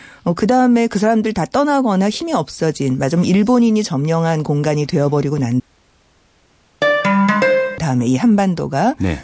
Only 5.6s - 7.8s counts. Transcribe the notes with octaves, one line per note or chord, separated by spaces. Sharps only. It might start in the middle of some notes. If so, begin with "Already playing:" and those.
D5
G3
G#3
C5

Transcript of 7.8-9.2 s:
다음에 이 한반도가, 네.